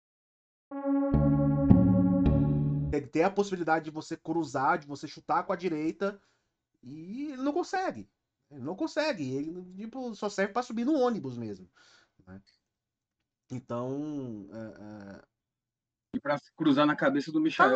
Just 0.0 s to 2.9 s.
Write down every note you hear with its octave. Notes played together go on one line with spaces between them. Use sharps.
C#4
D2
A2 F#3 C4
D2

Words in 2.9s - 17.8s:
ter a possibilidade de você cruzar, de você chutar com a direita, e ele não consegue. Ele não consegue. Ele tipo, só serve para subir no ônibus mesmo. Né? Então. É, é... E pra cruzar na cabeça do Michel.